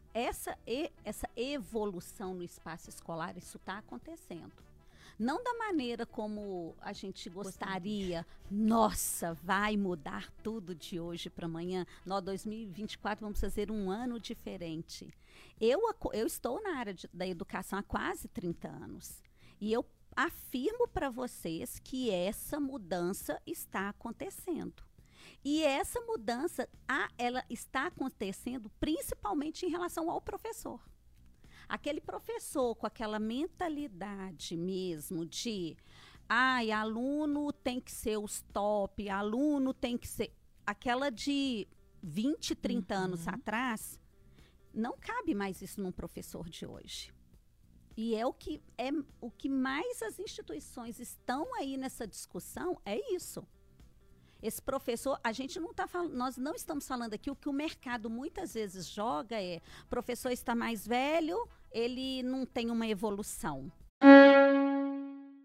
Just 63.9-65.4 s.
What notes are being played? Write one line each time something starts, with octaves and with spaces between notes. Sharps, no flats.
C#4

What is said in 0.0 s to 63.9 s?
Essa, e, essa evolução no espaço escolar, isso está acontecendo. Não da maneira como a gente gostaria. Nossa, vai mudar tudo de hoje para amanhã. Nós, 2024, vamos fazer um ano diferente. Eu, eu estou na área de, da educação há quase 30 anos. E eu afirmo para vocês que essa mudança está acontecendo. E essa mudança, a, ela está acontecendo principalmente em relação ao professor. Aquele professor com aquela mentalidade mesmo de ai, aluno tem que ser os top, aluno tem que ser aquela de 20, 30 uhum. anos atrás, não cabe mais isso num professor de hoje. E é o que é o que mais as instituições estão aí nessa discussão é isso. Esse professor, a gente não está falando, nós não estamos falando aqui o que o mercado muitas vezes joga é, professor está mais velho, ele não tem uma evolução.